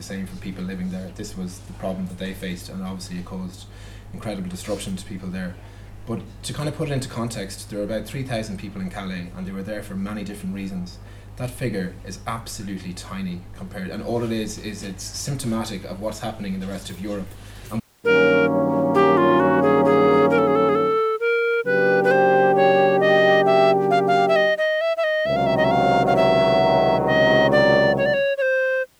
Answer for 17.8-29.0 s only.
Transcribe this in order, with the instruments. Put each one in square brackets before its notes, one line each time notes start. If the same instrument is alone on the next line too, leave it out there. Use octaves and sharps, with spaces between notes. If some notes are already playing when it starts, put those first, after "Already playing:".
[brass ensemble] G2 D#3 F#3 A#3 C#4 [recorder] A#4
[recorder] G4
F4
F#4
G#4
G#4
A#4
A4
G#4
A4
G#4
A4
A#4
[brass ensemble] C#3 F#3 A#3 D4 G4 [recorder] B4
[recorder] B4
C5
C#5
D#5
E5
F5
F5
E5
D#5
D#5
E5
E5
D#5
[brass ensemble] C#2 C3 D#3 F#3 [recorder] E5
[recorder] F5
E5
D#5
E5
F5
F5
E5
D#5
D5
C#5
D5
C#5
C#5
C5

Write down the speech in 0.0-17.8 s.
same for people living there. This was the problem that they faced, and obviously it caused incredible disruption to people there. But to kind of put it into context, there were about three thousand people in Calais, and they were there for many different reasons. That figure is absolutely tiny compared, and all it is is it's symptomatic of what's happening in the rest of Europe. And